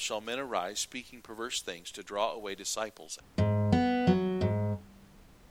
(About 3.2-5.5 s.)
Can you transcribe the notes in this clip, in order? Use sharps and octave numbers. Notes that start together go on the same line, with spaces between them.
G#2
B3
F#3
G#2